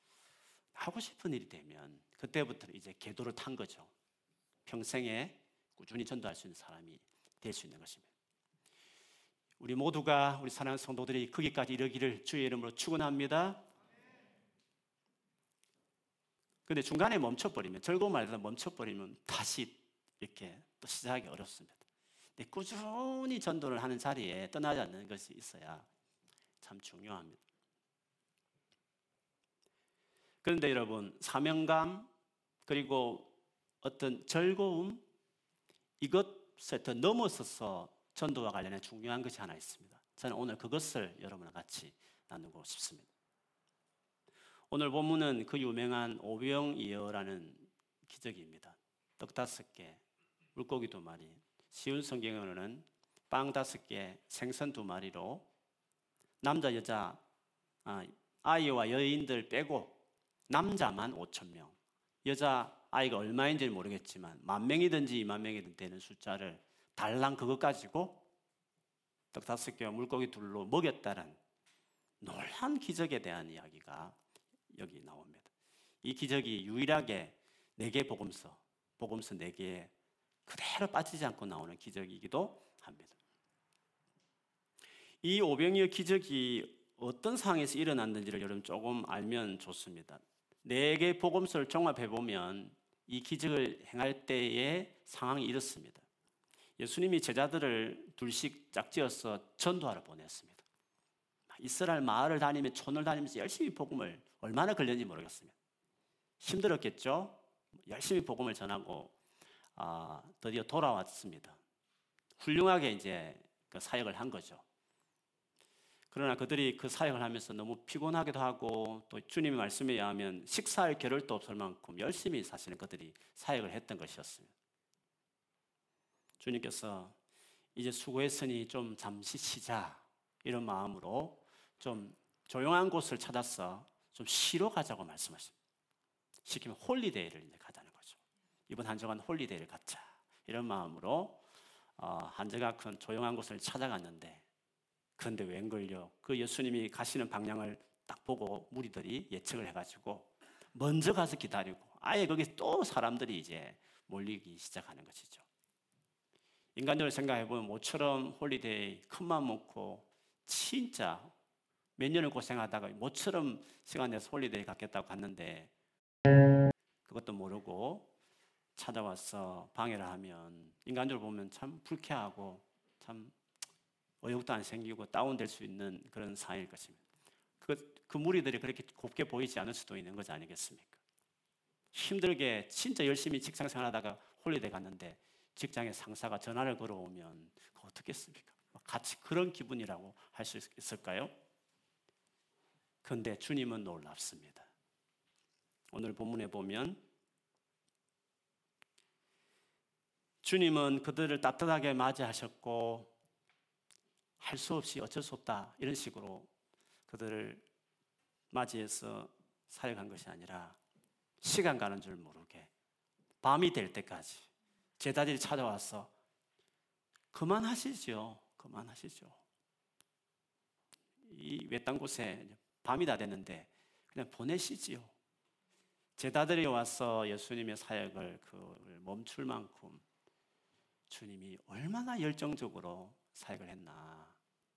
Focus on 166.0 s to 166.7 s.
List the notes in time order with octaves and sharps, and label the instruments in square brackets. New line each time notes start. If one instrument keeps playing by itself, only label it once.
[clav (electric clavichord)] C#3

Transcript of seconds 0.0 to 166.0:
하고 싶은 일이 되면 그때부터 이제 궤도를 탄 거죠. 평생에 꾸준히 전도할 수 있는 사람이 될 수 있는 것입니다. 우리 모두가 우리 사랑하는 성도들이 거기까지 이르기를 주의 이름으로 축원합니다. 근데 중간에 멈춰버리면 즐거운 말에서 멈춰버리면 다시 이렇게 또 시작하기 어렵습니다. 근데 꾸준히 전도를 하는 자리에 떠나지 않는 것이 있어야 참 중요합니다. 그런데 여러분 사명감 그리고 어떤 즐거움 이것에 더 넘어서서 전도와 관련해 중요한 것이 하나 있습니다. 저는 오늘 그것을 여러분과 같이 나누고 싶습니다. 오늘 본문은 그 유명한 오병이어라는 기적입니다. 떡 다섯 개, 물고기 두 마리. 쉬운 성경으로는 빵 다섯 개, 생선 두 마리로 남자 여자 아, 아이와 여인들 빼고 남자만 5천 명, 여자 아이가 얼마인지 모르겠지만 만 명이든지 이만 명이든 되는 숫자를 달랑 그것 가지고 떡 다섯 개와 물고기 둘로 먹였다는 놀란 기적에 대한 이야기가 여기 나옵니다. 이 기적이 유일하게 네 개 복음서, 복음서 네 개에 그대로 빠지지 않고 나오는 기적이기도 합니다. 이 오병이어 기적이 어떤 상황에서 일어났는지를 여러분 조금 알면 좋습니다. 네 개 복음서를 종합해 보면 이 기적을 행할 때의 상황이 이렇습니다. 예수님이 제자들을 둘씩 짝지어서 전도하러 보냈습니다. 이스라엘 마을을 다니며 촌을 다니면서 열심히 복음을 얼마나 걸렸는지 모르겠습니다. 힘들었겠죠? 열심히 복음을 전하고 아, 드디어 돌아왔습니다. 훌륭하게 이제 그 사역을 한 거죠. 그러나 그들이 그 사역을 하면서 너무 피곤하기도 하고 또 주님의 말씀에 의하면 식사할 겨를도 없을 만큼 열심히 사실은 그들이 사역을 했던 것이었습니다. 주님께서 이제 수고했으니 좀 잠시 쉬자 이런 마음으로 좀 조용한 곳을 찾아서 좀 쉬러 가자고 말씀하십니다. 시키면 holiday를 이제 가자는 거죠. 이번 한 주간 holiday를 갖자 이런 마음으로 어, 한적한 큰 조용한 곳을 찾아갔는데 그런데 웬걸요? 그 예수님이 가시는 방향을 딱 보고 무리들이 예측을 해가지고 먼저 가서 기다리고 아예 거기 또 사람들이 이제 몰리기 시작하는 것이죠. 인간적으로 생각해보면 모처럼 holiday 큰맘 먹고 진짜 몇 년을 고생하다가 모처럼 시간 내서 holiday 갖겠다고 갔는데